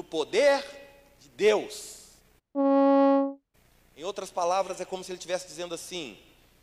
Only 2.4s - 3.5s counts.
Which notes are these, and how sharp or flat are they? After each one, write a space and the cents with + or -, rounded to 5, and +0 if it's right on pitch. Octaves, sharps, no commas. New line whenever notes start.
C#4 -10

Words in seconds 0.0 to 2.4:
poder Deus.